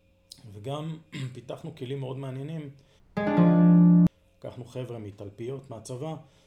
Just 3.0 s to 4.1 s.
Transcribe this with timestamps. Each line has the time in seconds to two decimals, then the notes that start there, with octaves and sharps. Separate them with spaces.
3.17 G#3
3.27 D4
3.37 F3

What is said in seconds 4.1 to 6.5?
לקחנו חבר'ה מתלפיות, מהצבא,